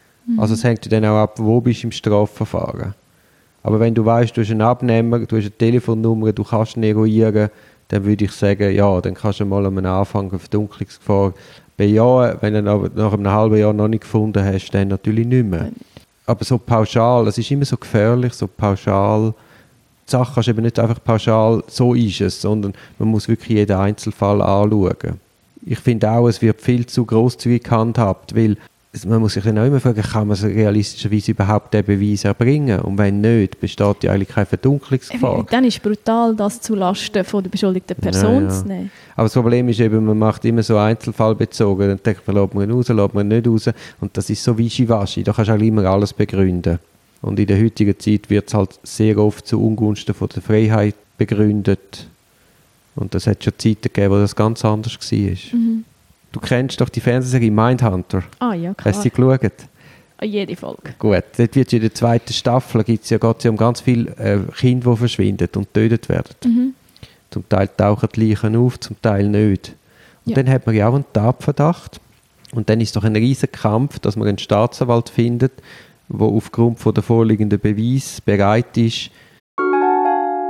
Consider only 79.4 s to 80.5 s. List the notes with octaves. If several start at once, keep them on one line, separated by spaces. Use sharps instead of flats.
D4 F#4 A4 C#6 F6
G#5
F#5 A5
F5 G#5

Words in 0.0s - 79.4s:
Mhm. Also es hängt dann auch ab, wo bist du im Strafverfahren. Aber wenn du weißt, du hast einen Abnehmer, du hast eine Telefonnummer, du kannst ihn eruieren, dann würde ich sagen, ja, dann kannst du mal am Anfang eine Verdunklungsgefahr bejahen. Wenn du nach einem halben Jahr noch nicht gefunden hast, dann natürlich nicht mehr. Aber so pauschal, es ist immer so gefährlich, so pauschal. Die Sache kannst du eben nicht einfach pauschal, so ist es, sondern man muss wirklich jeden Einzelfall anschauen. Ich finde auch, es wird viel zu grosszügig gehandhabt, weil man muss sich dann auch immer fragen, kann man realistischerweise überhaupt den Beweis erbringen? Und wenn nicht, besteht ja eigentlich keine Verdunklungsgefahr. Dann ist es brutal, das zulasten von der beschuldigten Person ja, ja. zu nehmen. Aber das Problem ist eben, man macht immer so einzelfallbezogen. Dann denkt man, lässt man ihn raus, lässt man ihn nicht raus. Und das ist so wischiwaschi. Da kannst du auch immer alles begründen. Und in der heutigen Zeit wird es halt sehr oft zu Ungunsten von der Freiheit begründet. Und das hat schon Zeiten gegeben, wo das ganz anders war. Mhm. Du kennst doch die Fernsehserie Mindhunter. Ah ja, klar. Hast du sie geschaut? Ah, jede Folge. Gut, dort wird in der zweiten Staffel gibt's ja, geht es ja um ganz viele äh, Kinder, die verschwinden und getötet werden. Mhm. Zum Teil tauchen die Leichen auf, zum Teil nicht. Und ja. dann hat man ja auch einen Tatverdacht. Und dann ist doch ein riesiger Kampf, dass man einen Staatsanwalt findet, der aufgrund von der vorliegenden Beweis bereit ist,